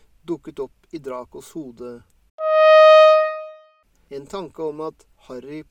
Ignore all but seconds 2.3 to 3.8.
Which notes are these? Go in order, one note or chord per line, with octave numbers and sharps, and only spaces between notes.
D#5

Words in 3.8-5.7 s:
En tanke om at Harry